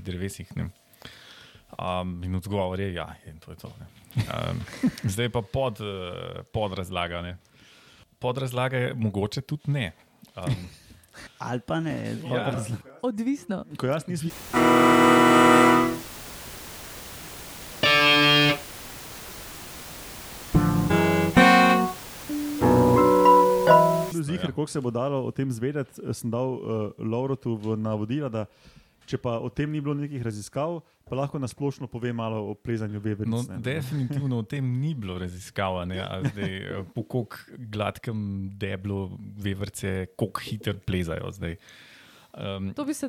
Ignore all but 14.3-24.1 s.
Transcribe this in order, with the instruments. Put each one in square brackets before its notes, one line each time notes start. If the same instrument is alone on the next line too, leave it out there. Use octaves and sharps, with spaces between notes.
[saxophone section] B2 D#3 E3
[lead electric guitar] A4 D5
[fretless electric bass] A1 D3 F3
[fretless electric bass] F#2 E3 [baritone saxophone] G#3
[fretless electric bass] F#3 A#3 [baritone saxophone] C4 [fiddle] F#4
[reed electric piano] D4
[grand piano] B1 F#2 A#2 [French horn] B4
[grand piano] F#3 [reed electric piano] D4 C6 E6
[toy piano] B5
[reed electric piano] E3 E5 [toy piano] C5 D#5 B5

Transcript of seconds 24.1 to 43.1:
bil ziger, ja. koliko se bo dalo o tem zvedeti, eh, sem dal uh, Laurotu v navodila, da če pa o tem ni bilo nekih raziskav, pa lahko nasplošno pove malo o plezanju veveric. no, ne. definitivno o tem ni bilo raziskav, ne, a zdaj, eh, po koliko gladkem deblu vevrce, koliko hitro plezajo. Zdaj. Um, To bi se